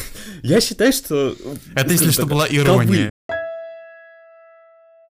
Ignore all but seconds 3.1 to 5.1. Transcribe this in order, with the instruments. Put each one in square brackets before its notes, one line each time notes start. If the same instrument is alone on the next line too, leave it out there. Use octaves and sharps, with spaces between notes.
[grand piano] E5 G#6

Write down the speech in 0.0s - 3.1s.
Я считаю, что... Это, если что, была ирония.